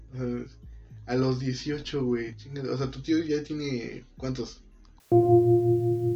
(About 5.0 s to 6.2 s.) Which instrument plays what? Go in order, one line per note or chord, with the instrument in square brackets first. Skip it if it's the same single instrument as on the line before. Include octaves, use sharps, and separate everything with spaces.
[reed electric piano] A#2 F4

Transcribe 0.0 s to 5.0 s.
O sea, a los 18, güey. O sea, tu tío ya tiene, ¿cuántos?